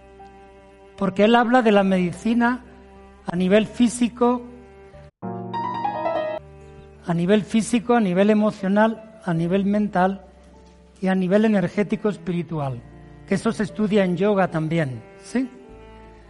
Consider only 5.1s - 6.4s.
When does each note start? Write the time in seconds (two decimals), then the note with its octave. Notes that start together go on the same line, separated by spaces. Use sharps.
5.22 A#2 F#3 A#3
5.54 A#5
5.64 B5
5.74 A#5
5.84 G#5
5.94 D#5
6.05 E5
6.15 D#5